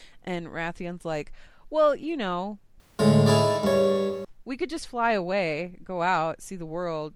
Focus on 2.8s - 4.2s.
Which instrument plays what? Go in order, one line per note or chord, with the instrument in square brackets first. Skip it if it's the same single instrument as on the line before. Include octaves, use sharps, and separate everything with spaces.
[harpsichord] A2 D3 G#3
D#4 E4 G#4 D5
G2 C#5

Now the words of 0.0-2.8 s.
And Wrathion's like, well, you know,